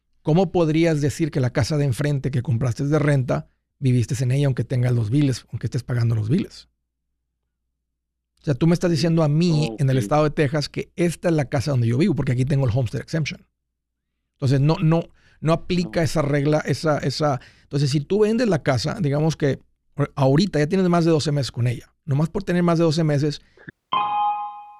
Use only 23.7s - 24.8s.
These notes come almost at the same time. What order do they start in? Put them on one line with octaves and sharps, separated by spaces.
C6 G#5 D#6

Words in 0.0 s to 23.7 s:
¿cómo podrías decir que la casa de enfrente que compraste de renta, viviste en ella aunque tengas los biles, aunque estés pagando los biles? O sea, tú me estás diciendo a mí en el estado de Texas que esta es la casa donde yo vivo, porque aquí tengo el Homestead Exemption. Entonces, no, no, no aplica esa regla, esa, esa. Entonces, si tú vendes la casa, digamos que ahorita ya tienes más de 12 meses con ella. Nomás por tener más de 12 meses,